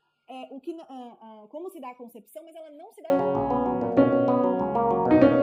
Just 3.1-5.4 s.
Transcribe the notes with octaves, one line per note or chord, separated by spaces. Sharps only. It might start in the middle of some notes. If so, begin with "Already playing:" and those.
Already playing: F#3 C#4
C#3
A#1
B3
F#3
A#2
B2 C#4
B2
B3
F#3
C#2
A#3
F#3
B2
D#4
A#2 C#4